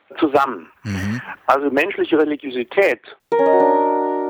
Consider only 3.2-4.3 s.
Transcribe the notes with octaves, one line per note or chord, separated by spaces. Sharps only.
A#4
C#4
D#5
F#4
D4